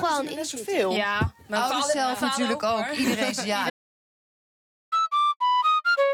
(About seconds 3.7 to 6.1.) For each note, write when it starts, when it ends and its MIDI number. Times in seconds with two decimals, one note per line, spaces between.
4.92 5.05 88
5.12 5.31 86
5.41 5.63 83
5.64 5.78 87
5.85 5.94 89
5.98 6.12 73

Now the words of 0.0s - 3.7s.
wel een invloed. Ja, mijn Ouders vader- zelf natuurlijk ook. Iedereen is ja,